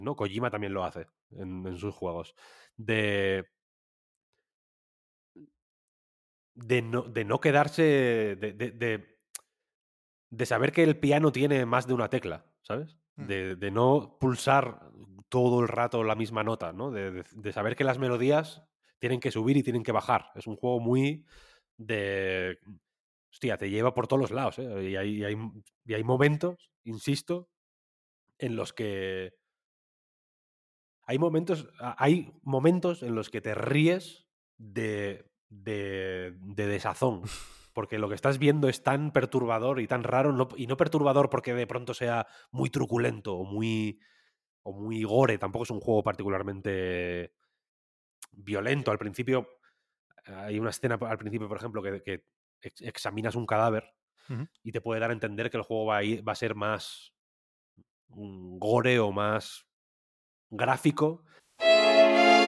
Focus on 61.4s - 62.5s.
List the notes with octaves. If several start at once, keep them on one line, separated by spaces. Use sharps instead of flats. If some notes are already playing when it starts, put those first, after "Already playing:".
A3 C#4 F4 G#4 E5
F5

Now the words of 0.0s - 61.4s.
¿no? Kojima también lo hace en, en sus juegos. De. De no, de no quedarse. De, de, de, de saber que el piano tiene más de una tecla, ¿sabes? Mm. De, de no pulsar todo el rato la misma nota, ¿no? De, de- de saber que las melodías tienen que subir y tienen que bajar. Es un juego muy de. Hostia, te lleva por todos los lados, ¿eh? Y hay, y hay, y hay momentos, insisto, en los que. Hay momentos. Hay momentos en los que te ríes de. de, de desazón. Porque lo que estás viendo es tan perturbador y tan raro. no- y no perturbador porque de pronto sea muy truculento o muy. o muy gore. Tampoco es un juego particularmente violento. Al principio. Hay una escena al principio, por ejemplo, que, que ex- examinas un cadáver y te puede dar a entender que el juego va a, ir- va a ser más gore o más gráfico